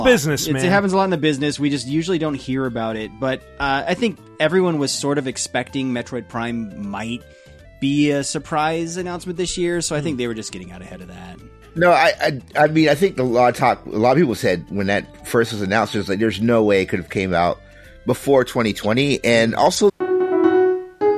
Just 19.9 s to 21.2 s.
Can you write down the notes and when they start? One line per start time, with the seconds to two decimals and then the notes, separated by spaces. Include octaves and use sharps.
20.00 F#4
20.20 F#4
20.32 E4
20.44 F#4
21.01 G#4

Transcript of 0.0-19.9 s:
business, It's- It happens a lot in the business. We just usually don't hear about it. But uh, I think everyone was sort of expecting Metroid Prime might be a surprise announcement this year. So I Hmm. think they were just getting out ahead of that. No, I, I, I mean, I think a lot of talk, a lot of people said when that first was announced, it was like, there's no way it could have came out before 2020, and also